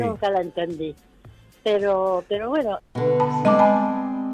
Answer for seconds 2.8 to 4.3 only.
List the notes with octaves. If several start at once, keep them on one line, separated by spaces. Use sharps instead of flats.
B2 D3
A5 B5
G#3 C4 D5 D#5 A5 D6
G#5 A5 B5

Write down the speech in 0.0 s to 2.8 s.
nunca la entendí. Pero, pero bueno,